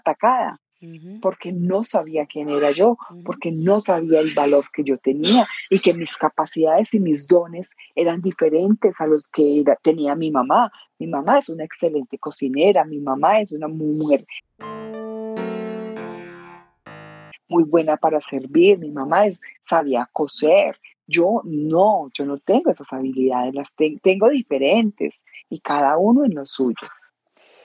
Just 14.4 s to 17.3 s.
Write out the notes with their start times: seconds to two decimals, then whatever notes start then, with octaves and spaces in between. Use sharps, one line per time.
14.61 G#1 A3 C6
14.94 D5
15.37 F#3 C4 A#4
15.96 C#2 F3
16.86 G#1